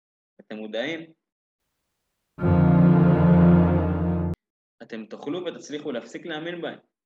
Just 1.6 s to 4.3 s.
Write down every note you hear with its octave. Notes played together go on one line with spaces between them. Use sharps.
F2 D3 D#3 F3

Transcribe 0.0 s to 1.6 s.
אתם מודעים,